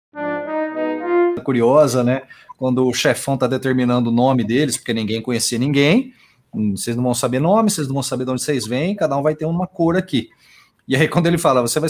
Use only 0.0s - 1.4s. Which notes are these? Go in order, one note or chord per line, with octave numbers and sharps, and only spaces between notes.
G#2 F3 G#3 D4
D#4
B2 G#3 B3 D#4
F4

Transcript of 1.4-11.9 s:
curiosa, né? Quando o chefão está determinando o nome deles, porque ninguém conhecia ninguém, vocês não vão saber nome, vocês não vão saber de onde vocês vêm, cada um vai ter uma cor aqui. E aí, quando ele fala, você vai